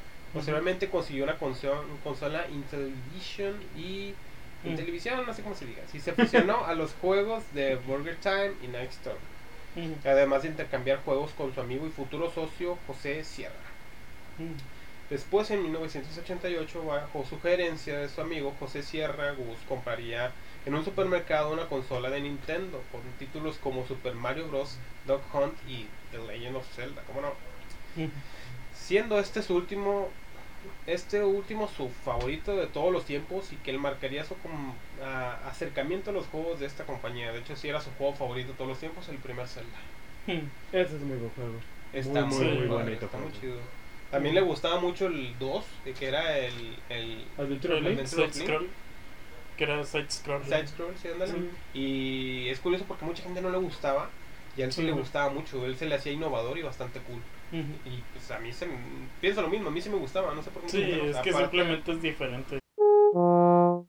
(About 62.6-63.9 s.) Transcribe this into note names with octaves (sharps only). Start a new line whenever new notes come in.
G#4
F3